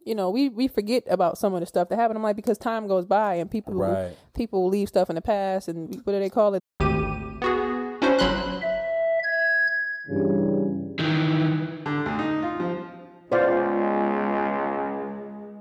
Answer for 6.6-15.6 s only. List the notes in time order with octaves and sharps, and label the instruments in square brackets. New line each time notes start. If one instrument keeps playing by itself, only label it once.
[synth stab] G#1 D2 G4 D#7
B3 F#4 G#4
C#4 D4 E4 F#4 C5
G1 F#3 B5 C6 F#6
[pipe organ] E5
G#6
[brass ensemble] G2 C#3 E3 G3
[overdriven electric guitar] D#3 E3
[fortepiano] D3
D2
D#4
F4
F3
[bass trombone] C#2 [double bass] G#3 [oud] B3 F4 [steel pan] C5 D5 F5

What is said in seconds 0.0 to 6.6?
You know we we forget about some of the stuff that happened. I'm like because time goes by and people Right. people leave stuff in the past and what do they call it?